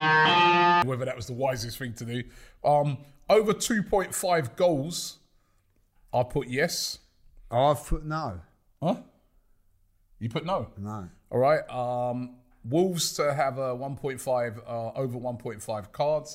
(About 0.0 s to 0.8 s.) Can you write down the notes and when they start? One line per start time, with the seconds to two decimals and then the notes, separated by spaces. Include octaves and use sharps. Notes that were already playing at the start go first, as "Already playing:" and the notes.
Already playing: D#3
0.25 F3